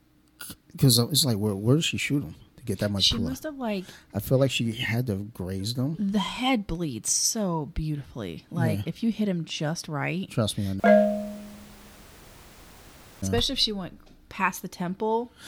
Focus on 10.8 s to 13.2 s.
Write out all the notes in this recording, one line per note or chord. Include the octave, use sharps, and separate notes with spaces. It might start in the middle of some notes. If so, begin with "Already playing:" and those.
G#3 B4 D#5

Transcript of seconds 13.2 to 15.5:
especially if she went past the temple,